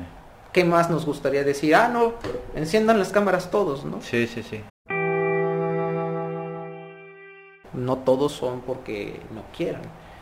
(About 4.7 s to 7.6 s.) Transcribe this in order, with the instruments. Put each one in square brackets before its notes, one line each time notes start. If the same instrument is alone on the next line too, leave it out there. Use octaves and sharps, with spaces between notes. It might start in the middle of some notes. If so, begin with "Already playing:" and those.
[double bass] E3 [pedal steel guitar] G4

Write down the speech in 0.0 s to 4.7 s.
¿Qué más nos gustaría decir? Ah, no, enciendan las cámaras todos, ¿no? Sí, sí, sí.